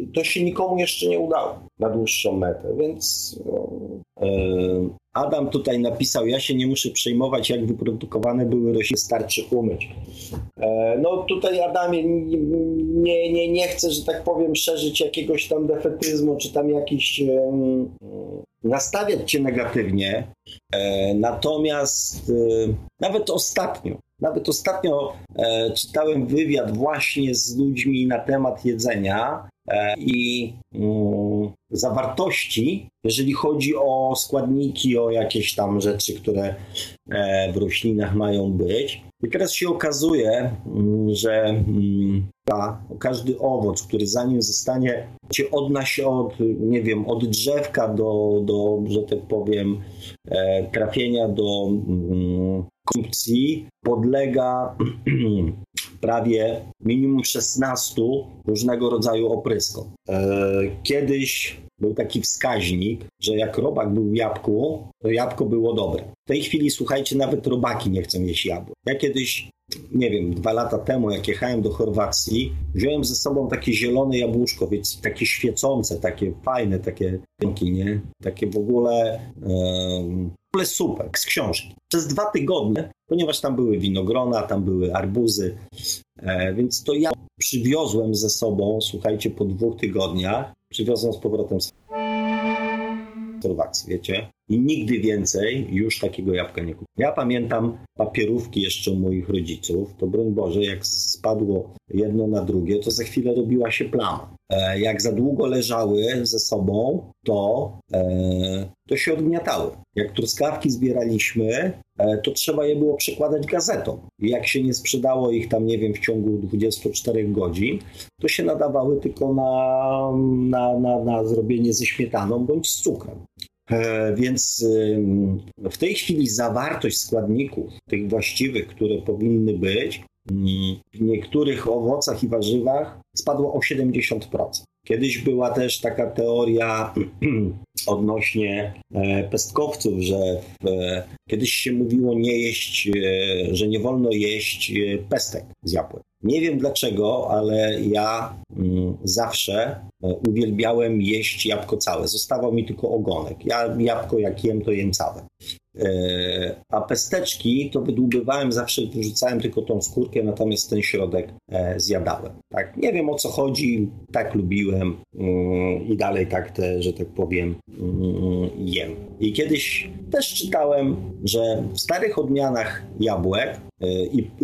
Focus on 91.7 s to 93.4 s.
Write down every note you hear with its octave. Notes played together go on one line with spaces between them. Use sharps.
A3 A4 D5 A5